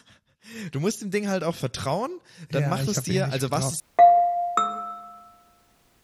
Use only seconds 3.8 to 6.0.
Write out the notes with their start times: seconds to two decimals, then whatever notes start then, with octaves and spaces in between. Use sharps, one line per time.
3.99 F5
4.57 E6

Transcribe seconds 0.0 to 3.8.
Du musst dem Ding halt auch vertrauen, dann Ja, macht es dir, also was vertraut.